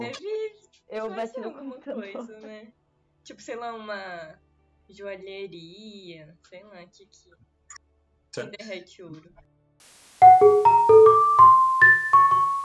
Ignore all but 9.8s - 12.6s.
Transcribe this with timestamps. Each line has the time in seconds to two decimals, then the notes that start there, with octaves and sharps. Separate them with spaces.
10.22 F#5
10.41 G#4
10.65 A#5
10.89 A4
11.06 D6
11.39 C6
11.82 A6
12.13 C#6
12.31 C#6